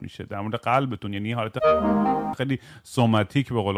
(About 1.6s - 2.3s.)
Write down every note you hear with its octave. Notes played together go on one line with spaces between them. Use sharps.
D#2 A#4 D#5
G#3
A#3 D#4
D#3
C4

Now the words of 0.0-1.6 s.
میشه در مورد قلبتون. یعنی حالت